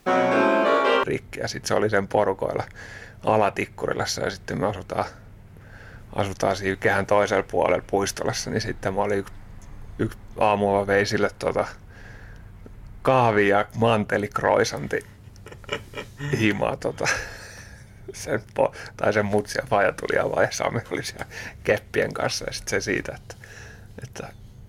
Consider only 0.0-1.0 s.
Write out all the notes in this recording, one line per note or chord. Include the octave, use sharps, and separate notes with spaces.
F2 B2 F#3
F3 G#3 A3 C#4 E4
G#3 C#4 A#4 D5
C4 G4 A#4 C5 D5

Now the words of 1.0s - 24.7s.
rikki, ja sitten se oli sen porukoilla alatikkurilassa, ja sitten me asutaan, asutaan siinä kehän toisella puolella puistolassa, niin sitten mä olin yksi, yksi aamulla vei sille tuota, kahvi ja mantelikroisanti himaa tota, sen, po, tai sen mutsi ja faija tuli ja vaiheessa me oli siellä keppien kanssa ja sitten se siitä, että, että